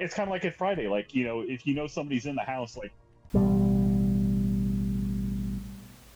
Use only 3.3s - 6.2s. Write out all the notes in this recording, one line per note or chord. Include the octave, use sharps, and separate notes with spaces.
A1 B2 G3